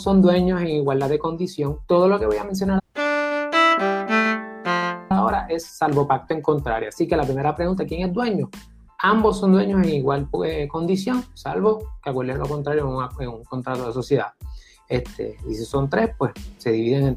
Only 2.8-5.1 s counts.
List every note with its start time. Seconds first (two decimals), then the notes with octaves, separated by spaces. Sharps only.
2.96 D4
3.53 E4
3.80 G3
4.08 A3
4.65 F3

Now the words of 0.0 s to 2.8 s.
son dueños en igualdad de condición. Todo lo que voy a mencionar